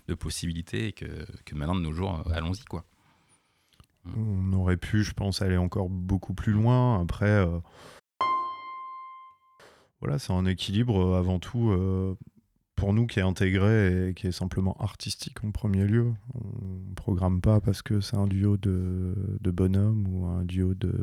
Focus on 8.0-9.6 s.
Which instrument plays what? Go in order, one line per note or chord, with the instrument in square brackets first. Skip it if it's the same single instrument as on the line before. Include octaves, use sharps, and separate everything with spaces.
[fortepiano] C6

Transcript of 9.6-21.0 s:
voilà, c'est un équilibre euh, avant tout euh, pour nous qui est intégré et qui est simplement artistique en premier lieu. On programme pas parce que c'est un duo de, de bonhommes ou un duo de